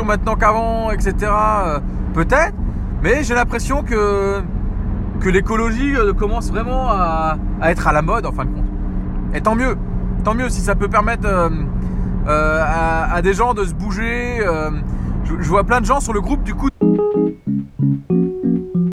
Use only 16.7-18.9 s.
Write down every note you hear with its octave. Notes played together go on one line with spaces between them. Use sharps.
F3 G#3 C4 D#4 G#4
G#4
F3 G#3 C4 D#4 G#4
C#3 G#3 C#4
C#3 G#3 C#4
F3 A#3 C#4 F#4
F3 A#3 C#4
F3